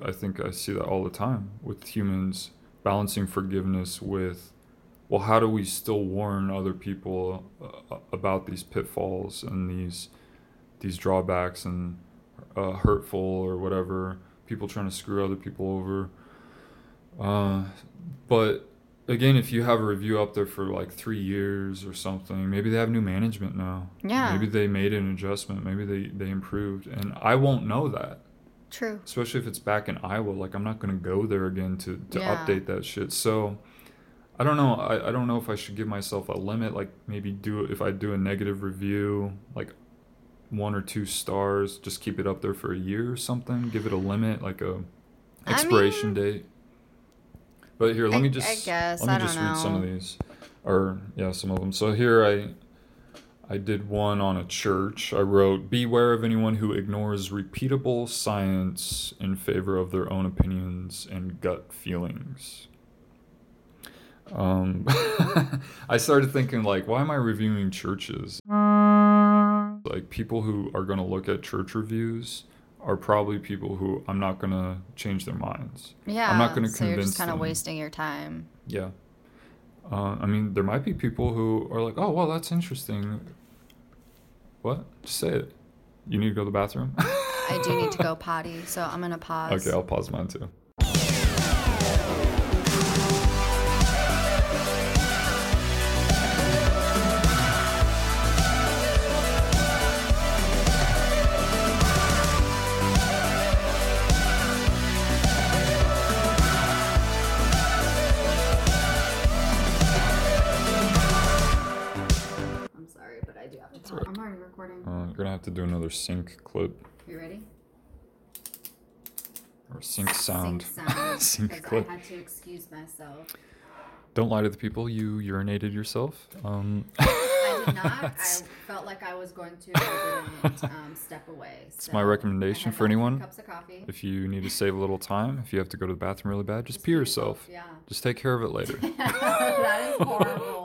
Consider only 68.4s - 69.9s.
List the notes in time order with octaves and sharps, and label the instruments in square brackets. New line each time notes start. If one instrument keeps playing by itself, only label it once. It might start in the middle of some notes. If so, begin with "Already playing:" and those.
[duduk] G#3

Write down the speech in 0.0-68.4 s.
I think I see that all the time with humans balancing forgiveness with well how do we still warn other people uh, about these pitfalls and these these drawbacks and uh, hurtful or whatever people trying to screw other people over uh, but again, if you have a review up there for like three years or something, maybe they have new management now. Yeah. Maybe they made an adjustment. Maybe they, they improved. And I won't know that. True. Especially if it's back in Iowa. Like, I'm not going to go there again to, to Yeah. update that shit. So, I don't know. I, I don't know if I should give myself a limit. Like, maybe do if I do a negative review, like one or two stars, just keep it up there for a year or something. Give it a limit, like a expiration mean- date. But here, let I- me I just guess, let me I just read some of these, or yeah, some of them. So here I I did one on a church. I wrote, "Beware of anyone who ignores repeatable science in favor of their own opinions and gut feelings." Um, I started thinking like, why am I reviewing churches?